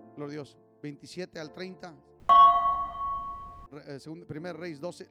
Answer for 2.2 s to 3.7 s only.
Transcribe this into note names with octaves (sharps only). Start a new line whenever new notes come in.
F5 C#6